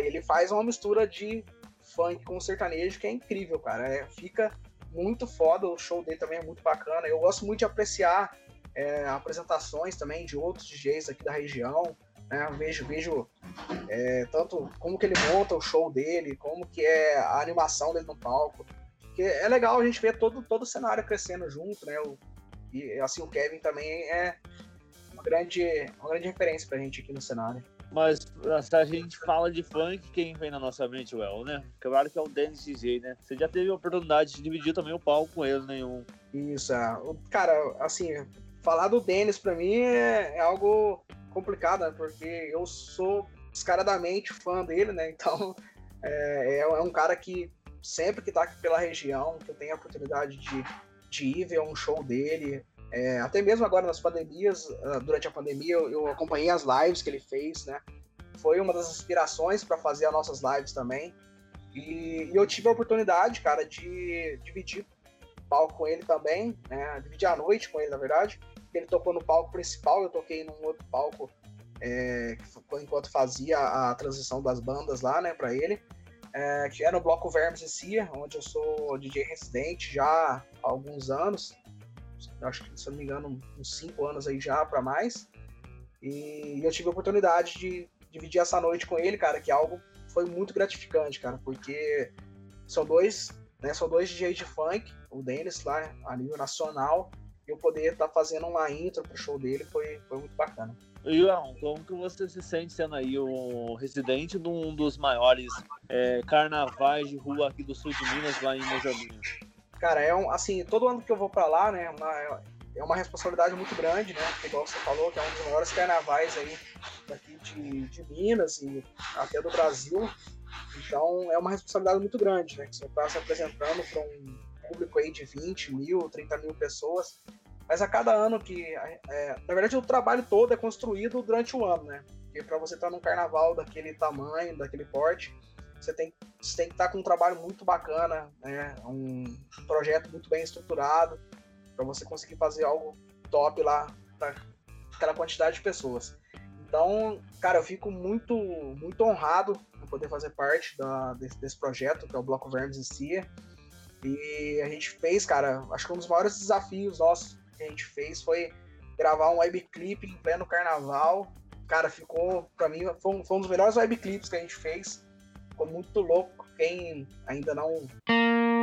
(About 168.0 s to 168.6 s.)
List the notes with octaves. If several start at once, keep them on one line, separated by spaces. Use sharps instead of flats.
A#3